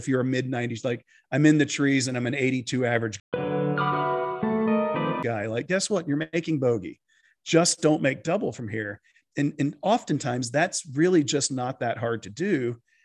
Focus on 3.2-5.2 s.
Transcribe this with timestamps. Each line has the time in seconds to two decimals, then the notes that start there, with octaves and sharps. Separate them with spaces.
3.34 D3 F#3 B4
3.78 F#5 B5 D6 D#6 F6
3.92 F#4 B4 E5 F#5 B5
4.43 A3 A4
4.68 A#4 D#5
4.94 D#3 F3 C4 B4 D5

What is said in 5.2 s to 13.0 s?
guy, like guess what? You're making bogey. Just don't make double from here. And, and oftentimes that's really just not that hard to do.